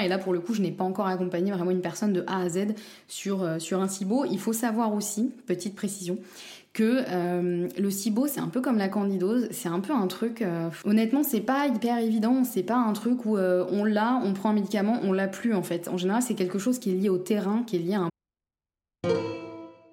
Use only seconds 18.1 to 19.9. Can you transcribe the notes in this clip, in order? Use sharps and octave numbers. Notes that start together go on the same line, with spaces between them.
F3
A#4
E4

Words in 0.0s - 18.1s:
Et là, pour le coup, je n'ai pas encore accompagné vraiment une personne de A à Z sur sur un SIBO. Il faut savoir aussi, petite précision, que euh, le SIBO c'est un peu comme la candidose, c'est un peu un truc euh, honnêtement c'est pas hyper évident, c'est pas un truc où euh, on l'a, on prend un médicament, on l'a plus en fait. En général, c'est quelque chose qui est lié au terrain, qui est lié à un